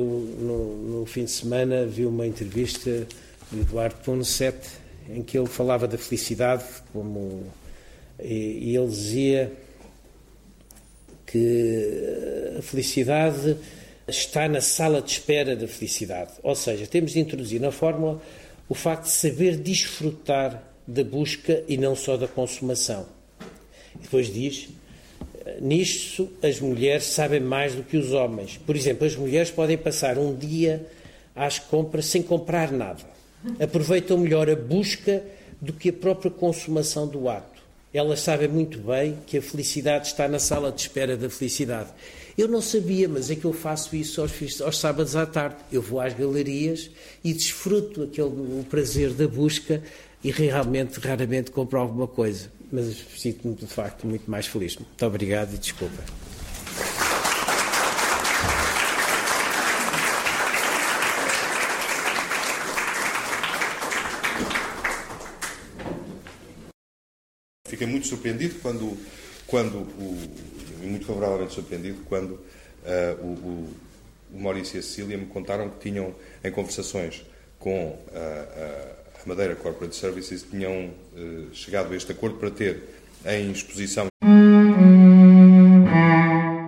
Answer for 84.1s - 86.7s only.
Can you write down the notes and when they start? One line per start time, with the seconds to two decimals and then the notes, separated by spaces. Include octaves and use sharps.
84.22 G#3
84.77 F#3
85.87 E3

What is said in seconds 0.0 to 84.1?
no, no fim de semana, vi uma entrevista de Eduardo Ponset em que ele falava da felicidade como e, ele dizia que a felicidade está na sala de espera da felicidade. Ou seja, temos de introduzir na fórmula o facto de saber desfrutar da busca e não só da consumação. E depois diz nisto as mulheres sabem mais do que os homens. Por exemplo, as mulheres podem passar um dia às compras sem comprar nada. Aproveitam melhor a busca do que a própria consumação do ato. Elas sabem muito bem que a felicidade está na sala de espera da felicidade. Eu não sabia, mas é que eu faço isso aos, aos sábados à tarde. Eu vou às galerias e desfruto aquele, o prazer da busca e realmente, raramente compro alguma coisa mas sinto-me de facto muito mais feliz. Muito obrigado e desculpa. Fiquei muito surpreendido quando, quando o, muito favoravelmente surpreendido quando uh, o, o, Maurício e a Cecília me contaram que tinham em conversações com uh, uh, Madeira Corporate Services tinham eh, chegado a este acordo para ter em exposição